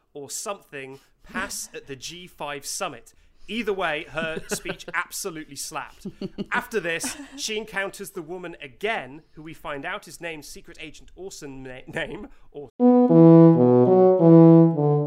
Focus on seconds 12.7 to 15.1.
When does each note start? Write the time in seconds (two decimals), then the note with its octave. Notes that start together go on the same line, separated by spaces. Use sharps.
12.80 B3
13.10 E3
13.56 B2
13.87 F#3
14.20 E3
14.75 D3